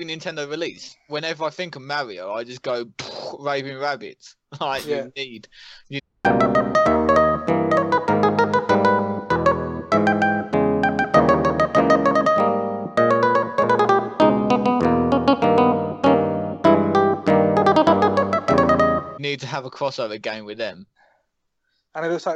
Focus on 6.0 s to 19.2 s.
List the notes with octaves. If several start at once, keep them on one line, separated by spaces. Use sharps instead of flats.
C#2 B2 G3 A#3 G5
E5
D#5
D#5
D#2 D#3 A#3 E5
C#5
D#5
G2 E3 A#3
D#5
C#5
B4
G#2 D#3 A#3 A#4
G#4
A#4
B4
G#2 G3 A#3 B4
B4
E2 B2 G#3 B4
C#5
G#2 E3 G#3 E5
G5
G5
E2 C#3 G#3
G5
G5
D#2 C#3 E3 G3 A#3 D#5
C#5
C#5
D#5
C#2 C#3 E3 A#3 D#5
D#5
C#5
D#5
D#5
G#2 G3 A#3
A#2 G#3 D#5
C#5
B4
C#5
A#2 G#3 C#5
B4
G#4
G4
C#2 B2 G#3 D#4
B3
B3
E2 B2 A#3
C#4
C#4
G2 D#3 A#3
B3
G2 D#3 A#3 C#4
G2 E3 G#3 E4
G4
G2 D#3 G3 A#3
G#4
G4
D#4
G2 G3 A#3 E4
G#4
C#5
E5
E2 C#3 G3 E5
C#5
D#5
D#5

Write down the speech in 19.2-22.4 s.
need to have a crossover game with them. and it looks like